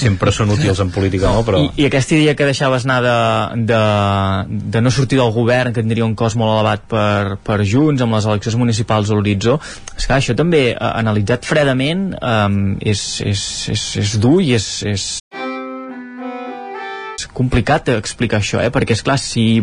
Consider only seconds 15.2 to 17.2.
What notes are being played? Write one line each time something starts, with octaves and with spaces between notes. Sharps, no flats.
C4 G4
B3
B3 C4
G4
G4 A4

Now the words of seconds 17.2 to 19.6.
complicat explicar això, eh? perquè, és clar si